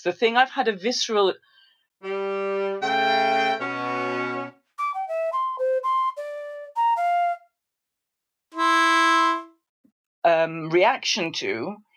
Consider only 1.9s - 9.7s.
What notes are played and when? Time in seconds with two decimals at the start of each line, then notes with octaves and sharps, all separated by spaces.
2.02 G3
2.81 C#3 A3 G5
3.60 B2 C#4
4.78 D6
4.94 G5
5.08 E5
5.32 C6
5.58 C5
5.83 C6
6.17 D5
6.76 A#5
6.96 F5
8.55 E4 C6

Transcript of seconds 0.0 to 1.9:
The thing I've had a visceral